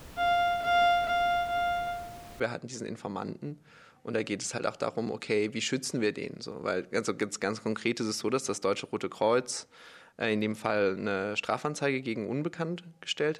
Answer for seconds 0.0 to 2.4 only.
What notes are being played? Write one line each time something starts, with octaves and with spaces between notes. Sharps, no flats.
F5
F5
F5
F5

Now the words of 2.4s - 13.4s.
wir hatten diesen Informanten und da geht es halt auch darum, okay, wie schützen wir den? So, weil also ganz, ganz konkret ist es so, dass das Deutsche Rote Kreuz äh, in dem Fall eine Strafanzeige gegen Unbekannt gestellt